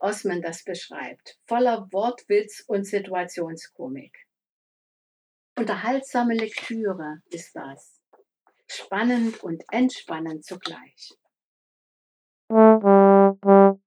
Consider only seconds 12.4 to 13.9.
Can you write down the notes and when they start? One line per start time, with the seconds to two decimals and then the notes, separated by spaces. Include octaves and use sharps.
12.53 A3
12.84 G3
13.46 G3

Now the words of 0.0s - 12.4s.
Osman das beschreibt, voller Wortwitz und Situationskomik. Unterhaltsame Lektüre ist das. Spannend und entspannend zugleich.